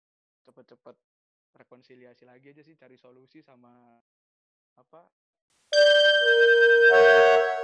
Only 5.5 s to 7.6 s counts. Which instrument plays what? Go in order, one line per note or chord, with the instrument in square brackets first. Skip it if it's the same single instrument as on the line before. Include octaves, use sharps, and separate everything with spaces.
[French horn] D5 [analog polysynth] G6
[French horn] A#4
[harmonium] C#5 E5 F#5